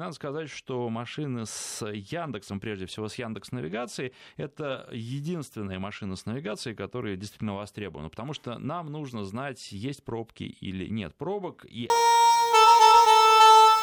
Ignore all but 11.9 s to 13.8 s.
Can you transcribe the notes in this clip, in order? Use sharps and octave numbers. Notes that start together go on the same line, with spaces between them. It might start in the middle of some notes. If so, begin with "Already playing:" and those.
Already playing: A#4
A4
A#4
A4
A#4
A4
A4